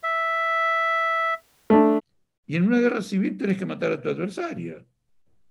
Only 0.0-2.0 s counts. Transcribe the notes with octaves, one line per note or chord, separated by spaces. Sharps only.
E5
A3 D4